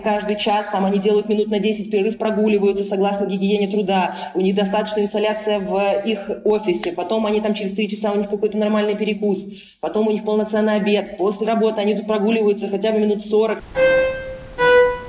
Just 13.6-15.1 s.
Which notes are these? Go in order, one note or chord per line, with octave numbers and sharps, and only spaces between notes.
C5
B4